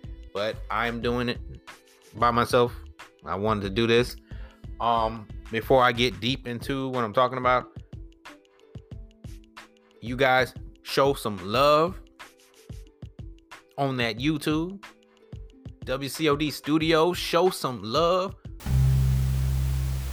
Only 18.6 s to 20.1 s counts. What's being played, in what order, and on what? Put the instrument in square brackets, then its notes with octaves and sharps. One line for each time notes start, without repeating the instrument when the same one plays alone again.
[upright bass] C2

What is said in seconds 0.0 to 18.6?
But I'm doing it by myself. I wanted to do this. Um, before I get deep into what I'm talking about, you guys show some love on that YouTube. WCOD Studios, show some love